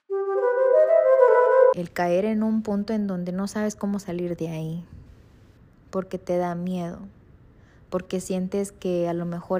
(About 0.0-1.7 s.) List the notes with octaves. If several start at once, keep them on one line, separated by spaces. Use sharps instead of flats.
G4
G4
C5
B4
C5
D#5
E5
C5
B4
A4
B4
C5